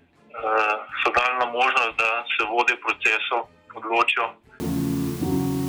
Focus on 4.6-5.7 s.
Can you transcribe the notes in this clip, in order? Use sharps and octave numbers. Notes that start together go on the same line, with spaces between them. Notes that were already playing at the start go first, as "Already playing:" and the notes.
Already playing: E2 C#3 F3 A3
E2 C#3 F#3